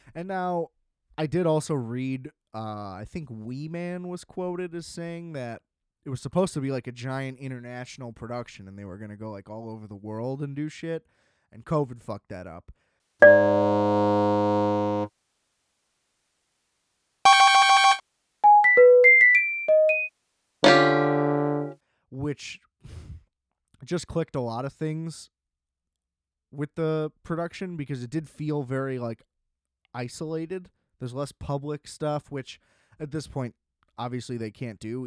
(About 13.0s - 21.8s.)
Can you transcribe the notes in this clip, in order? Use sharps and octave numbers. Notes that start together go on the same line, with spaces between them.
G#2 D5
G5 C#6
G#5
B6
B4
C7
B6
D7
D#5
D#7
D3 C#4 F4 G4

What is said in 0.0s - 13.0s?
And now i did also read uh i think wee man was quoted as saying that it was supposed to be like a giant international production and they were going to go like all over the world and do shit and covid fucked that up